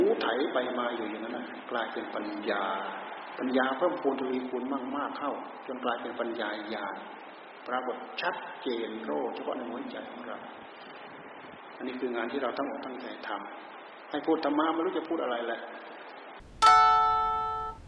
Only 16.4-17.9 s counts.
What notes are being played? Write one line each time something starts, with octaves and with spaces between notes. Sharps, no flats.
A4 F#5